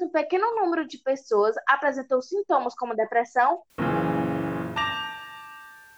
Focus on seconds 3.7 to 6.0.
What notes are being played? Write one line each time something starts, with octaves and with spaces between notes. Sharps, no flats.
F#1 A#2 C#3 E3
A5 D6 G6 A#6 F7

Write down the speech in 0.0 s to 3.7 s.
um pequeno número de pessoas apresentou sintomas como depressão